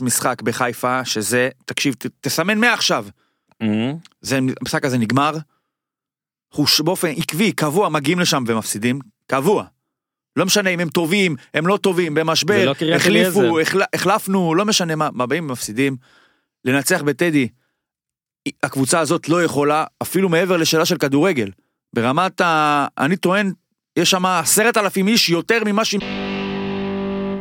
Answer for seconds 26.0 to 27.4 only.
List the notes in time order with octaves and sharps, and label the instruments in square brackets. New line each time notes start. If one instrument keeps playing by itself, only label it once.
[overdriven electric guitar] G3 B3